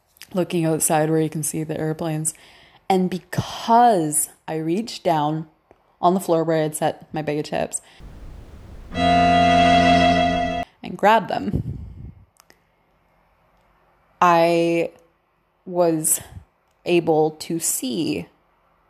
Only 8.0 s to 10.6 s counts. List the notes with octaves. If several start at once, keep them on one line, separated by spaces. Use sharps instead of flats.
F2 B3 E5 F5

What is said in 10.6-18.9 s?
and grabbed them, I was able to see